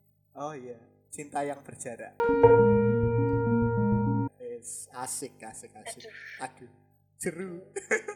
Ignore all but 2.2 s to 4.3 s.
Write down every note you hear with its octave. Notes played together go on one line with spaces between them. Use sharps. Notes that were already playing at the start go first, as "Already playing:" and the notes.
Already playing: A#4
C#4
A#2 A#4
G#3
A#2
A#3
A#2
C#4
A#2
A#3
A#2
G#3
A#2
C#4